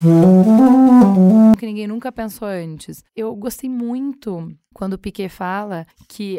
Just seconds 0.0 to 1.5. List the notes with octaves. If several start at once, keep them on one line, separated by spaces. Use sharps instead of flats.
E3
F#3
A3
C4
B3
C4
B3
G3
F#3
A3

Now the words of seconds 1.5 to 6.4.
que ninguém nunca pensou antes. Eu gostei muito quando o Piquet fala que